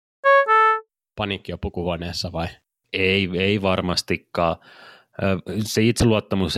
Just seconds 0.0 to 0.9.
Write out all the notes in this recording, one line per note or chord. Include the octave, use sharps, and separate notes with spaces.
C#5
A4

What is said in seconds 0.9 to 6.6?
paniikki jo pukuhuoneessa vai? Ei, ei varmastikaan. Se itseluottamus